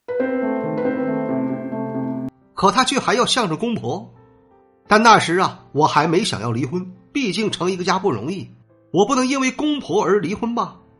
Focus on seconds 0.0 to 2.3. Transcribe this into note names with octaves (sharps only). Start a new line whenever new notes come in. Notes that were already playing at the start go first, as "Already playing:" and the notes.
B4
C4 C5
A3
D#3
B4
C4 C5
A3
C3
C3
A3
C3